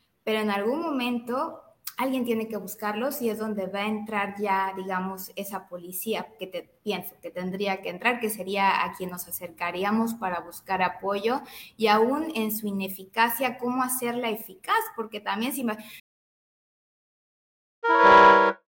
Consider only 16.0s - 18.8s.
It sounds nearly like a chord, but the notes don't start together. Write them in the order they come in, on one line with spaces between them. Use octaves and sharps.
A#4 E4 C#5 B4 G3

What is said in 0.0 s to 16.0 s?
pero en algún momento alguien tiene que buscarlos y es donde va a entrar ya, digamos, esa policía que te pienso que tendría que entrar, que sería a quien nos acercaríamos para buscar apoyo y aún en su ineficacia, cómo hacerla eficaz, porque también si